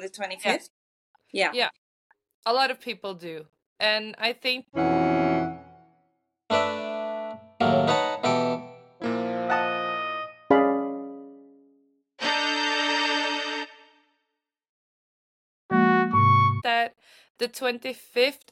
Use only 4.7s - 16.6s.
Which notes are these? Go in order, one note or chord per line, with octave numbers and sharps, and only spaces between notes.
F2 B2 E3 C#4 F#5
A3 D4 B4 D5 E5
D#2 A2 F#3 A#3
D#4 B4 C#5 F#5 A5 A#5
B2 E3 G4 A4 G5
A#2 F3 A#3 E4
D#5 F#5 A5 D#6
C#4 G#4 D5 F5 B5
D4 A4 D#5 A#5 G6
F3 G#3 A#3 F#4
G#2 C3 C#6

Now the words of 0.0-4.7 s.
the 25th? Yeah. Yeah. A lot of people do. And I think